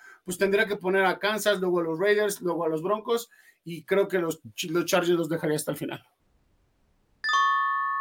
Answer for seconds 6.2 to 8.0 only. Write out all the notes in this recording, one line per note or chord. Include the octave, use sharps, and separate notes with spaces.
C#6 D#6 A6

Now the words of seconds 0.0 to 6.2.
pues tendría que poner a Kansas, luego a los Raiders, luego a los Broncos y creo que los, los Chargers los dejaría hasta el final.